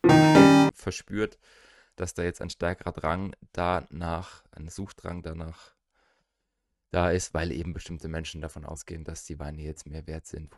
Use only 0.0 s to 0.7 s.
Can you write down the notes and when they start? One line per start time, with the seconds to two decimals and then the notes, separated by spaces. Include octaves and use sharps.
0.04 F3
0.09 D#3 D#4
0.35 G3 C#4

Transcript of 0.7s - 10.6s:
verspürt, dass da jetzt ein stärkerer Drang danach, ein Suchdrang danach da ist, weil eben bestimmte Menschen davon ausgehen, dass die Weine jetzt mehr wert sind,